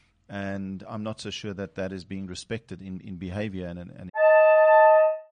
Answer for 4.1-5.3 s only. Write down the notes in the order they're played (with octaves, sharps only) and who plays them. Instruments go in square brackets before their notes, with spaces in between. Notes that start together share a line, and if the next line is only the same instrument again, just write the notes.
[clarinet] D#5 [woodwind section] A5